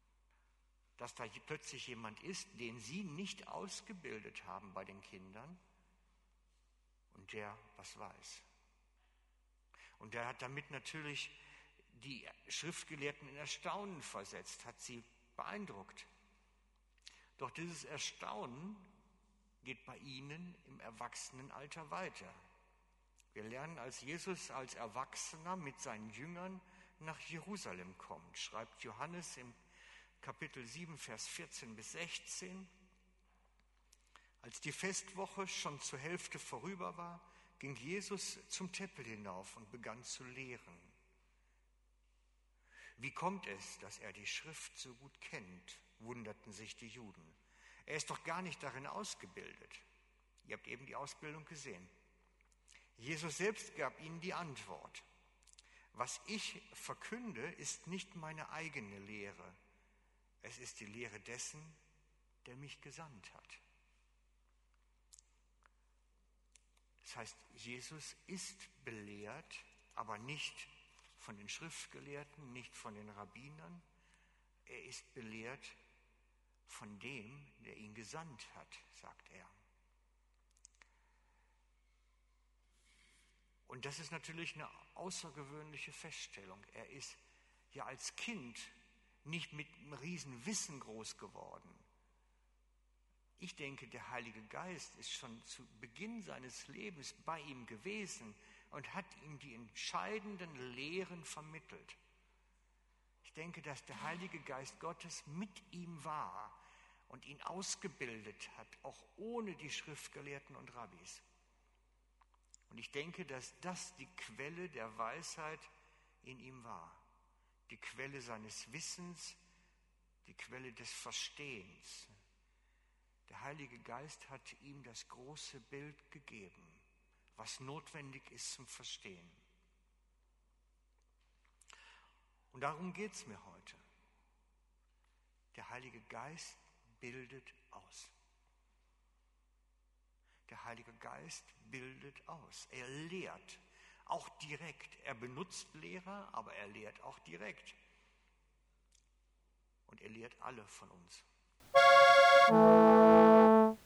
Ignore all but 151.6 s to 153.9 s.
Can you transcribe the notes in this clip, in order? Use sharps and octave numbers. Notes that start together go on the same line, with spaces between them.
C#5 F5 C#6
E3 A3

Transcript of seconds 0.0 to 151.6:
dass da plötzlich jemand ist, den sie nicht ausgebildet haben bei den Kindern und der was weiß. Und der hat damit natürlich die Schriftgelehrten in Erstaunen versetzt, hat sie beeindruckt. Doch dieses Erstaunen geht bei ihnen im Erwachsenenalter weiter. Wir lernen, als Jesus als Erwachsener mit seinen Jüngern nach Jerusalem kommt, schreibt Johannes im Kapitel 7, Vers 14 bis 16. Als die Festwoche schon zur Hälfte vorüber war, ging Jesus zum Tempel hinauf und begann zu lehren. Wie kommt es, dass er die Schrift so gut kennt, wunderten sich die Juden. Er ist doch gar nicht darin ausgebildet. Ihr habt eben die Ausbildung gesehen. Jesus selbst gab ihnen die Antwort. Was ich verkünde, ist nicht meine eigene Lehre. Es ist die Lehre dessen, der mich gesandt hat. Das heißt, Jesus ist belehrt, aber nicht von den Schriftgelehrten, nicht von den Rabbinern. Er ist belehrt von dem, der ihn gesandt hat, sagt er. Und das ist natürlich eine außergewöhnliche Feststellung. Er ist ja als Kind nicht mit einem riesen Wissen groß geworden. Ich denke, der Heilige Geist ist schon zu Beginn seines Lebens bei ihm gewesen und hat ihm die entscheidenden Lehren vermittelt. Ich denke, dass der Heilige Geist Gottes mit ihm war und ihn ausgebildet hat, auch ohne die Schriftgelehrten und Rabbis. Und ich denke, dass das die Quelle der Weisheit in ihm war, die Quelle seines Wissens, die Quelle des Verstehens. Der Heilige Geist hat ihm das große Bild gegeben, was notwendig ist zum Verstehen. Und darum geht es mir heute. Der Heilige Geist bildet aus. Der Heilige Geist bildet aus. Er lehrt, auch direkt. Er benutzt Lehrer, aber er lehrt auch direkt. Und er lehrt alle von uns